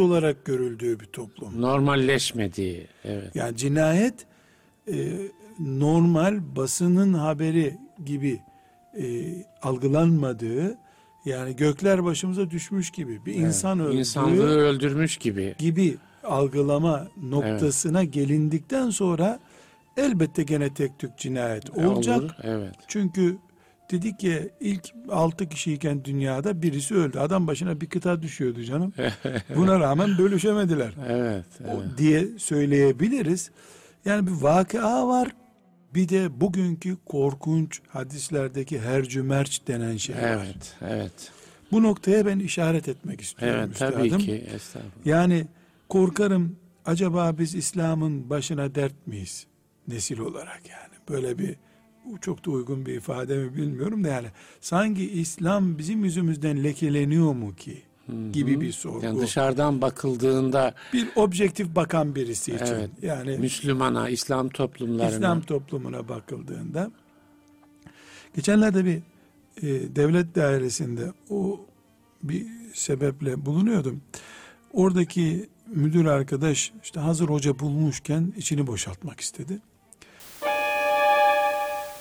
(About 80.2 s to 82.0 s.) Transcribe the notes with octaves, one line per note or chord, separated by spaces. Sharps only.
D5 G#5